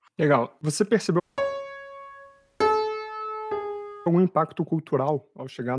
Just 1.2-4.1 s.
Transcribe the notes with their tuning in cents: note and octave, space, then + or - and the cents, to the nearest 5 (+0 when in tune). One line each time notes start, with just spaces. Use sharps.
C#5 -5
A4 -30
G#4 -20